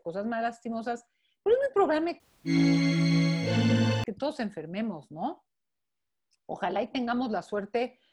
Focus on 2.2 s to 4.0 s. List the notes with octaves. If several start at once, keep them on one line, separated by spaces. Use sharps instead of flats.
E3 C#4 C#6 C7
A2 A#3 C5 A5 F#6